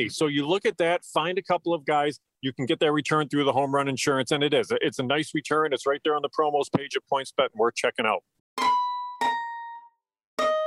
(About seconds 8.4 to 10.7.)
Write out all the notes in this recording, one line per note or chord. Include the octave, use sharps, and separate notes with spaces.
C6
B5
A#5
D#5